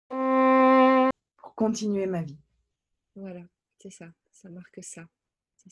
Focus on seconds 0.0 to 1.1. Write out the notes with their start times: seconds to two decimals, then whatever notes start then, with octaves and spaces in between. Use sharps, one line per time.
0.17 C4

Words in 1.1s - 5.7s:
pour continuer ma vie. Voilà, c'est ça, ça marque ça. C'est